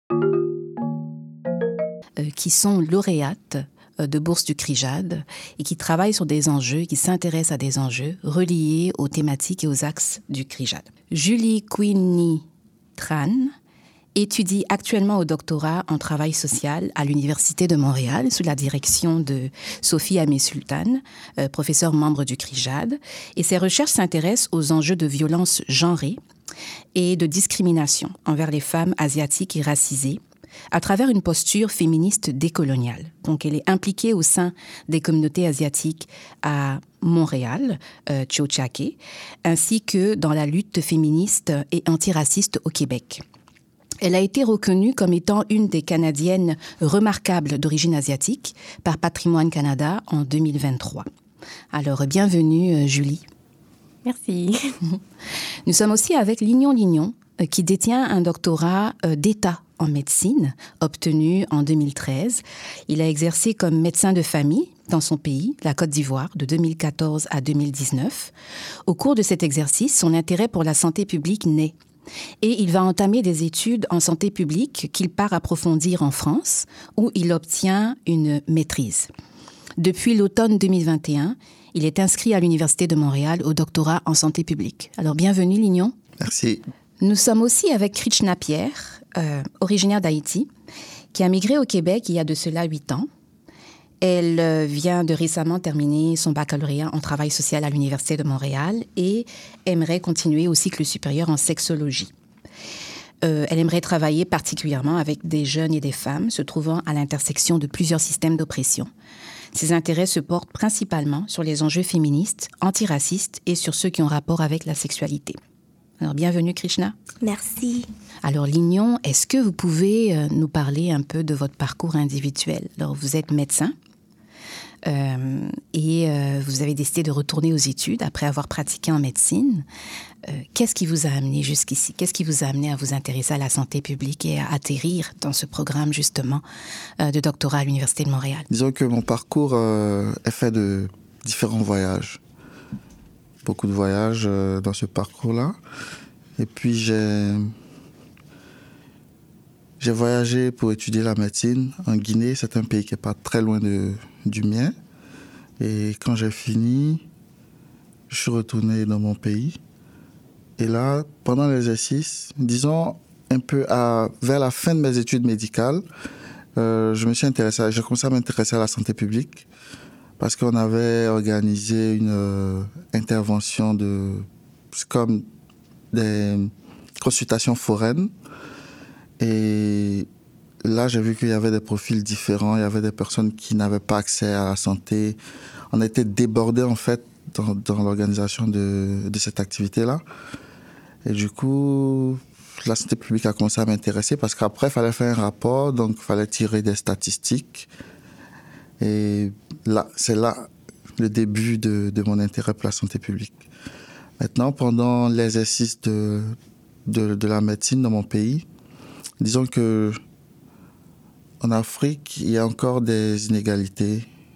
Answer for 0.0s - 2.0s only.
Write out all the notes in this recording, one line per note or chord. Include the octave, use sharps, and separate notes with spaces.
D#3 A#3 F4
G4
F4
D#3 A#3
F3 A#3 C5
A#4
D#5